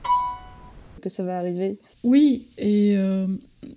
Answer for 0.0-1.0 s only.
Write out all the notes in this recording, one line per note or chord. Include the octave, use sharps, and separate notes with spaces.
F#5 B5 C#6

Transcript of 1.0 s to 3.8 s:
que ça va arriver Oui, et euh,